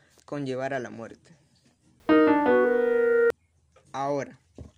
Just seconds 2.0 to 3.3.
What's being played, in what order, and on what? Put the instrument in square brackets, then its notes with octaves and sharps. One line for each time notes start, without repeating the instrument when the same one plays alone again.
[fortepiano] D#4 [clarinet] A#4
[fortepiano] D4
[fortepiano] B3 [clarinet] F#4
[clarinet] A#4